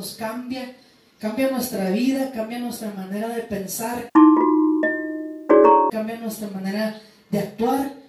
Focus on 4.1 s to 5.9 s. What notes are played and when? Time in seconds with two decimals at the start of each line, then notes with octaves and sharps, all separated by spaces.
4.15 D#4 E4 A5 C6 D6
4.37 F4 F#4
4.83 D#5
5.49 D4 E4 F#4 G#4 C#5 D5
5.64 A4 C#5 A#5 C#6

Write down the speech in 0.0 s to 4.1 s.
nos cambia, cambia nuestra vida, cambia nuestra manera de pensar,